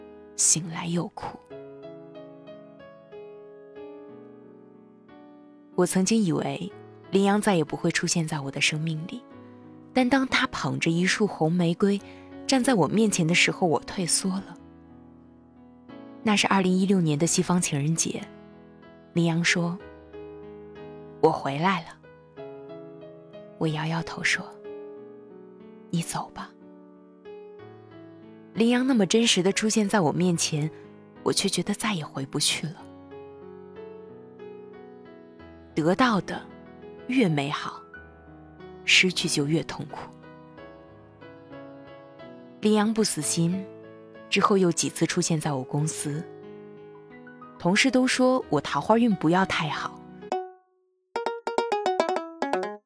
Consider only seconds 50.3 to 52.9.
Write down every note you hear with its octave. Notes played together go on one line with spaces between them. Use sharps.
F#4
A#4
A#4
A#4
A#4
G#4
F#4
E4
F#4
E4
C#4
F#3
G#3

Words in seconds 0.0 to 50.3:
醒来又哭。我曾经以为林阳再也不会出现在我的生命里，但当他捧着一束红玫瑰站在我面前的时候，我退缩了。那是二零一六年的西方情人节。林阳说：“我回来了。”我摇摇头说：“你走吧。”林阳那么真实的出现在我面前，我却觉得再也回不去了。得到的越美好，失去就越痛苦。林阳不死心，之后又几次出现在我公司。同事都说我桃花运不要太好，